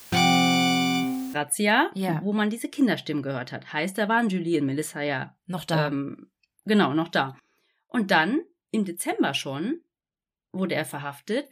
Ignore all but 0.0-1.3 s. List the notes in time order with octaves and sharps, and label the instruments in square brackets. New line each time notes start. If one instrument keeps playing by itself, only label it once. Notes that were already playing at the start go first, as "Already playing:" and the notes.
[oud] C3 [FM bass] F3 [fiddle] F#5 D6